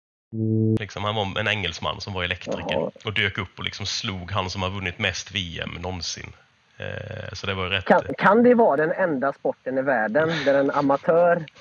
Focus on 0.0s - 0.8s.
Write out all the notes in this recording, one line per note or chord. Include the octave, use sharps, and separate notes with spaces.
A2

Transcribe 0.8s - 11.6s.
Liksom. Han var en engelsman som var elektriker Jaha. och dök upp och liksom slog han som har vunnit mest VM någonsin. Eh, så det var rätt... Kan, kan det vara den enda sporten i världen där en amatör